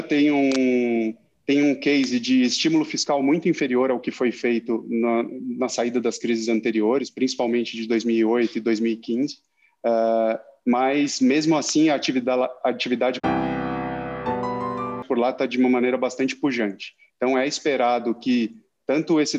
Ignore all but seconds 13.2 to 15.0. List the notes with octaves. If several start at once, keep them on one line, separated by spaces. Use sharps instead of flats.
C2 C3 E3 B3 G5
B2 G3 B3 A5
B5
C6
D6